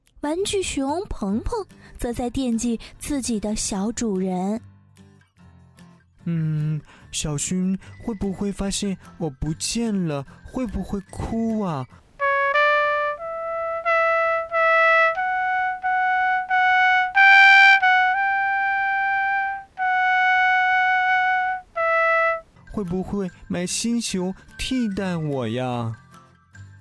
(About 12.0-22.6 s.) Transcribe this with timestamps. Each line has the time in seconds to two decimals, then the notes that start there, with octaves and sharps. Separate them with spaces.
12.21 C#5
12.54 D5
13.20 E5
13.85 E5
14.52 E5
15.17 F#5
15.84 F#5
16.50 F#5
17.16 G5
17.82 F#5
18.14 G5
19.79 F#5
21.77 E5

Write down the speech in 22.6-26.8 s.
会不会买新熊替代我呀？